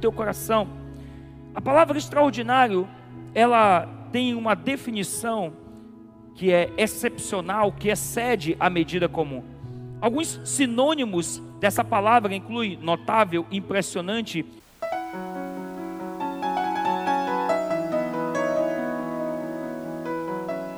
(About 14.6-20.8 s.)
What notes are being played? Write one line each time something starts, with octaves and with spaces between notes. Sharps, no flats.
E5
E4 F#5
F#3
C#4
F#3
E4
F#3
C#4 A5
F#3 G#5
F#5
E4 G#5
G#5
F#3 A5
C#4 G#5
F#3 B4
D#4 E5
E3 E5
B3 D#5
E3 B4
D#4 C#5
E3 D#5
B3
E3
D#4
E3
B3
E3
E4 B4
F#3 B4
C#4 E5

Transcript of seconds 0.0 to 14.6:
teu coração. A palavra extraordinário, ela tem uma definição que é excepcional, que excede a medida comum. Alguns sinônimos dessa palavra incluem notável, impressionante